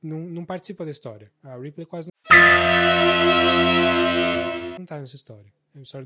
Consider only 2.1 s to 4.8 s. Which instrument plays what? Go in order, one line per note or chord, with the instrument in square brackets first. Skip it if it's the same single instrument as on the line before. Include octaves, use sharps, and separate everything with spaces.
[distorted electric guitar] F2 [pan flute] F4 [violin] E5 [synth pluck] D#6 A6 B6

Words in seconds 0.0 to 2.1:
não, não participa da história. A Ripley quase